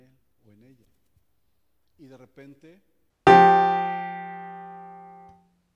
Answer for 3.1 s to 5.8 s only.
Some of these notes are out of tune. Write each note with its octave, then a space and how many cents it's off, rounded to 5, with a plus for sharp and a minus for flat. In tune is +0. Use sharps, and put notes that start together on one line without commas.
F3 +25 G4 +0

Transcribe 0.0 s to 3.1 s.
él o en ella? Y de repente